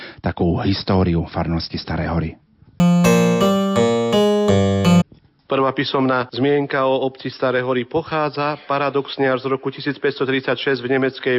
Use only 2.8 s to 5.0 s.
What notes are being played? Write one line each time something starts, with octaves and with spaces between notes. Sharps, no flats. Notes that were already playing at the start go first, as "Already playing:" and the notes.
Already playing: F3
A#2 C5
G3
A#2
G#3
G2
F3